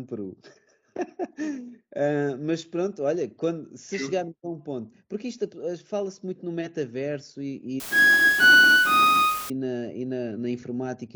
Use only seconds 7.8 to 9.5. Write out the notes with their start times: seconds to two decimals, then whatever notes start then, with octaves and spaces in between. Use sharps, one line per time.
7.94 G#6
8.41 F#6
8.87 D#6